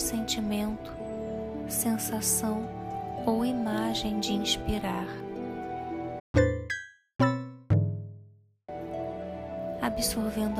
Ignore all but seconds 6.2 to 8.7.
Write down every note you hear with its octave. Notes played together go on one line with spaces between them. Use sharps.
E2 A2 D4 B4 C5 A6
G6 G#6 B6
B2 C4 C#5 B5 E6 A6
G#2 D3 E3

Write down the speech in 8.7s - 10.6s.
absorvendo